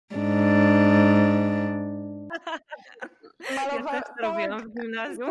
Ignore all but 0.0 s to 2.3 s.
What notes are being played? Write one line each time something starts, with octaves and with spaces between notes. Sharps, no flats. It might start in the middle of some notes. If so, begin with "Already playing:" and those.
G#2 D4